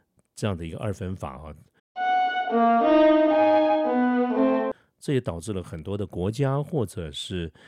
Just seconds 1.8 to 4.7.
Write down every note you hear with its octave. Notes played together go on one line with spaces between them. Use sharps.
F#5
A#3
D#4 E4
D#4 G#5
B3
A3 C4